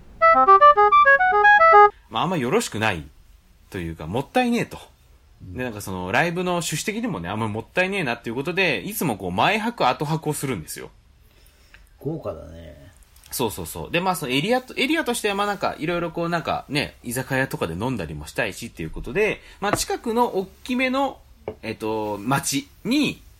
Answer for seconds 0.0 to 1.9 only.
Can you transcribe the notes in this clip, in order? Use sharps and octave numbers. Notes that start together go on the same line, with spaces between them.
E5
C4
G4
D5
G#4
D6
C#5
F#5
G#4
G#5
E5
G#4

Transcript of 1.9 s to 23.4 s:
まああんまよろしくないというか、もったいねえと。で、なんかそのライブの趣旨的にもね、あんまもったいねえなっていうことで、いつもこう前泊後泊をするんですよ。豪華だね。そうそうそう。で、まあそのエリアと、エリアとしてはまあなんかいろいろこうなんかね、居酒屋とかで飲んだりもしたいしっていうことで、まあ近くの大きめの、えっと、町に